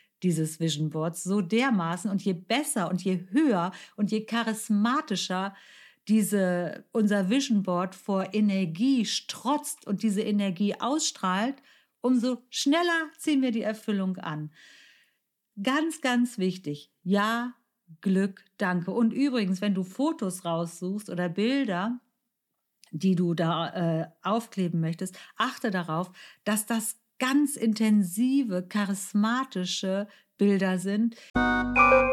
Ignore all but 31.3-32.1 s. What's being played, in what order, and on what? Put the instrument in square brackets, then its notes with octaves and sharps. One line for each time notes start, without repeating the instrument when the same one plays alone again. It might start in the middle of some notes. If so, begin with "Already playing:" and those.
[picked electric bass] G1 B3 [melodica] D#4 F#4 F#5
[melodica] C4 C#4 B4 [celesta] D6 D7 D#7
[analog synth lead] C5